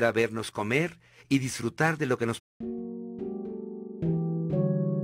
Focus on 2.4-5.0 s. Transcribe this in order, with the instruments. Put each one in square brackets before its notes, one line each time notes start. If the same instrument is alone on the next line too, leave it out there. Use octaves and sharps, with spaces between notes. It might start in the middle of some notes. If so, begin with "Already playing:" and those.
[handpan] A#3 F#4
F#3
G#3 C#4 F#4 G4
A4
E3 G4
D3 E3 G3 F#4 C#5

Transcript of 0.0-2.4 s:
era vernos comer y disfrutar de lo que nos